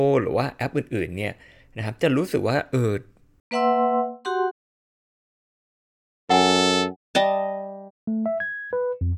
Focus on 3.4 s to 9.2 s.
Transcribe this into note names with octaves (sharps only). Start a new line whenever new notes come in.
A#3 B4 E5 F#5 C6 E6
F#4 G4 F#5 C6
F#2 A4 F#5 G#5
G3 D#5 A5
A3
E5
G#6
B4
F2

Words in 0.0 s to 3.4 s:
หรือว่าแอปอื่นๆเนี่ยนะครับ จะรู้สึกว่าเออ